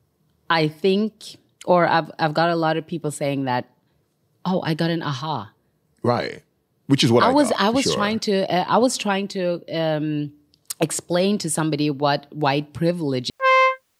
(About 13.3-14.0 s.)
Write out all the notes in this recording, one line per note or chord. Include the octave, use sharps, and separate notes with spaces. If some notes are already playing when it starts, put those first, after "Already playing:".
C5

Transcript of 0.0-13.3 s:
I think or I've I've got a lot of people saying that oh I got an aha right. Which is what I, I was got, I was sure. trying to uh, I was trying to um explain to somebody what white privilege